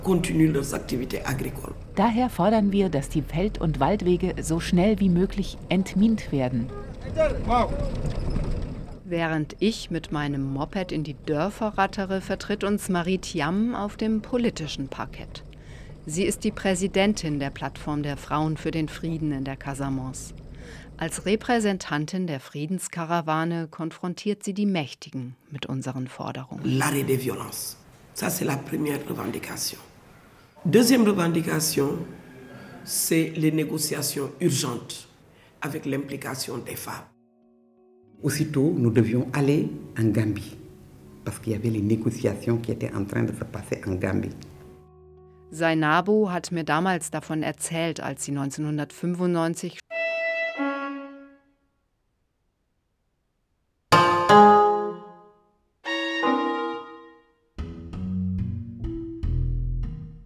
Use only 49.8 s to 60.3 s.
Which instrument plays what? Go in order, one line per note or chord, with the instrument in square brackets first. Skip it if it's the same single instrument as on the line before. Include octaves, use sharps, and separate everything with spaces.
[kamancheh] E5
C#4
[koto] F3
G#3
[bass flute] E4 [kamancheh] C#5 A#5
[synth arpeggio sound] C4 D4 B4 [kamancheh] A#4 [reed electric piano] G#5 C6 D#6
[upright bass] E2
F#2
A#2
E4
E1
D#3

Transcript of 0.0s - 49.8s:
continuent leurs activités agricoles. Daher fordern wir, dass die Feld- und Waldwege so schnell wie möglich entmint werden. Während ich mit meinem Moped in die Dörfer rattere, vertritt uns Marie Thiam auf dem politischen Parkett. Sie ist die Präsidentin der Plattform der Frauen für den Frieden in der Casamance. Als Repräsentantin der Friedenskarawane konfrontiert sie die Mächtigen mit unseren Forderungen. L'arrêt des violences. Ça, c'est la première revendication. Deuxième revendication, c'est les négociations urgentes avec l'implication des femmes. Aussitôt, nous devions aller en Gambie, parce qu'il y avait les négociations qui étaient en train de se passer en Gambie. Zainabu hat mir damals davon erzählt, als sie 1995